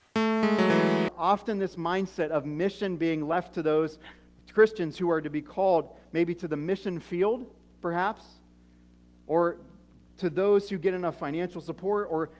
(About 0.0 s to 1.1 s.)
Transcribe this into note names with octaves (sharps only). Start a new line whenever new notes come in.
A3
G#3
F#3
E3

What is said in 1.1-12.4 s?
often this mindset of mission being left to those Christians who are to be called maybe to the mission field, perhaps, or to those who get enough financial support or